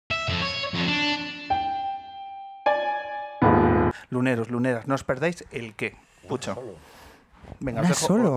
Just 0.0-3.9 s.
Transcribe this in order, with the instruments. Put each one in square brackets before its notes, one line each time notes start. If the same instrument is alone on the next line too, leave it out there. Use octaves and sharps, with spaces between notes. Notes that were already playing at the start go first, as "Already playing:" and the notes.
[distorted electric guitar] E5
F2
C#5
F2
D4
[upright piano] G5
[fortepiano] D5 G#5
[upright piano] D#1 D#2 G#2 [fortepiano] B3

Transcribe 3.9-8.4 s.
luneros, luneras, no os perdáis el qué. Pucho. Venga, os ¿Una dejo, solo?